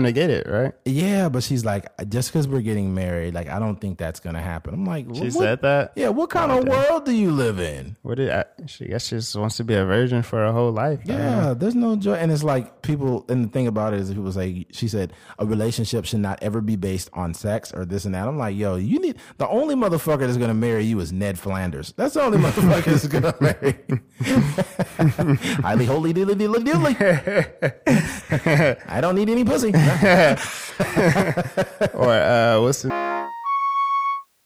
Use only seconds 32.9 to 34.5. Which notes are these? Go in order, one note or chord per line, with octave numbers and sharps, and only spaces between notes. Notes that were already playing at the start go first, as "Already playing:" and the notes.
Already playing: G#3 C#4 F4
A#5
C#6